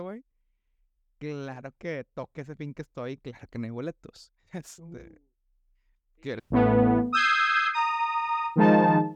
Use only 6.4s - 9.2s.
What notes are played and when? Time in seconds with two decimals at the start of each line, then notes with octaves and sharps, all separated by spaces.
6.50 A1 A2 B3
7.13 D#6 E6 G6 G#6 C7
7.73 A#5 D#6
8.56 D#3 F3 G#3 D#4 A5